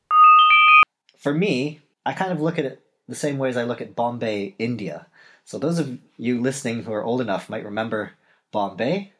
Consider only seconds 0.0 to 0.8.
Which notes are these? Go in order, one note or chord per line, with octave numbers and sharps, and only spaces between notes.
D#6
E7
G7
D7
D#7